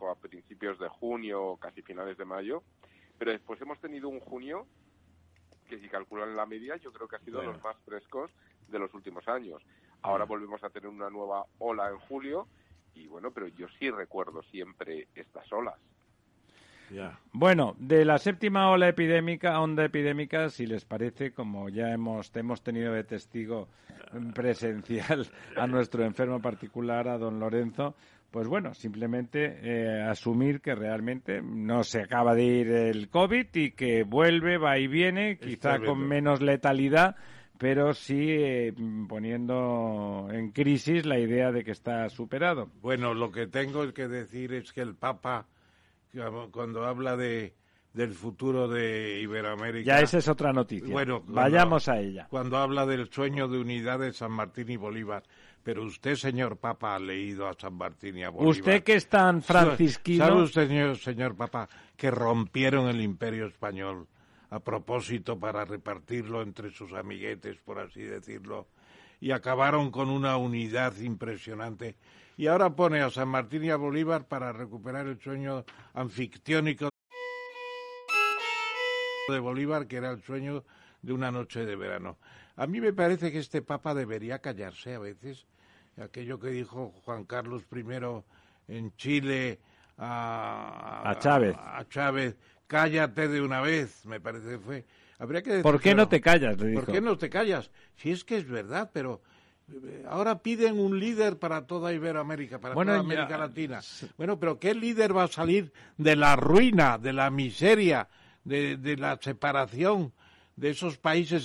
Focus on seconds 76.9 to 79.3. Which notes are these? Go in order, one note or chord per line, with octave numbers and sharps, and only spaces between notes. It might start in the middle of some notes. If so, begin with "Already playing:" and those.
B4
B4
G#4 E6
A4 A#4
B4